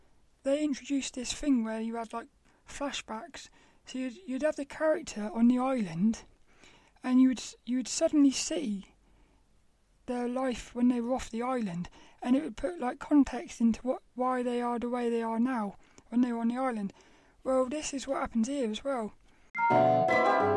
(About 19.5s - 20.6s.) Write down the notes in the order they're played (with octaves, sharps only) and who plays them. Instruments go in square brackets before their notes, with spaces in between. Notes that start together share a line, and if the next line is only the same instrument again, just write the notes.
[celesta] A#5 F6 C7
[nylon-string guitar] B2 D3 F3 [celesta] F#4 E5 F#5
[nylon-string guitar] D#4 B4 C5 [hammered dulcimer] E4 B5 D6
[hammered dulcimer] G3 C4
[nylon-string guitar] G2 [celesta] G#4